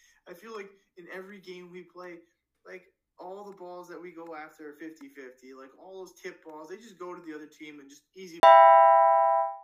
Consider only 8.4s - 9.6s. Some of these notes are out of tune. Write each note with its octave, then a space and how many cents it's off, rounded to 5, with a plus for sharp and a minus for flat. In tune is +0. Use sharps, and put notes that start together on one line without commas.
E5 +15 G5 +25 B5 +0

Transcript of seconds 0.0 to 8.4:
I feel like in every game we play, like all the balls that we go after are 50-50. Like all those tip balls, they just go to the other team and just easy